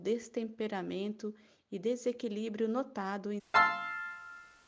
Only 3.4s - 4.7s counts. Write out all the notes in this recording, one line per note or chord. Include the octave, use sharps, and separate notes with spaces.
F5 A5 C6 E6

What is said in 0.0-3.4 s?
destemperamento e desequilíbrio notado em